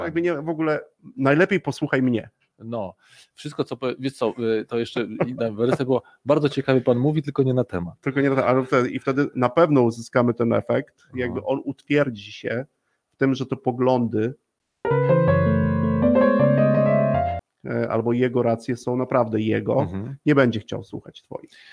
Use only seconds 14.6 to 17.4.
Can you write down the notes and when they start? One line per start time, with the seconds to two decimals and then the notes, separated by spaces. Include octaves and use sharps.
14.85 A#4
14.90 C#3 B4
15.09 E3 C5
15.27 F#2 C#5
15.46 A3
15.65 F#2
15.83 A3
16.02 B3 D5
16.15 C5
16.20 G#3 C#5
16.39 C#3 D5
16.58 G#3 D#5
16.74 C#3 D#5
16.86 E5
16.95 C#3
17.13 F2 F5